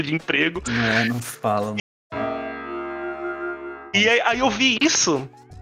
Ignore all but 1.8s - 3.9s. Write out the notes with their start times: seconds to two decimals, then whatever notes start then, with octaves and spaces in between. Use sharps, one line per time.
2.12 C#2 A#3 E5
2.63 F4